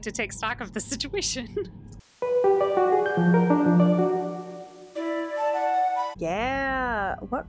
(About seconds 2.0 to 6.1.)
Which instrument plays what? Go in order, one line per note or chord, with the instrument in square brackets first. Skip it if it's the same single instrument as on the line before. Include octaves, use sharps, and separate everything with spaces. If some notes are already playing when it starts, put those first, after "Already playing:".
[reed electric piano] B4
G4
D5
F#4
G#4
G6
F3
A#4
D4
F3
D5
F#4
[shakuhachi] E4 [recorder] D5
[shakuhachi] A5
F#5
B5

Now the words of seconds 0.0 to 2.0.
to take stock of the situation.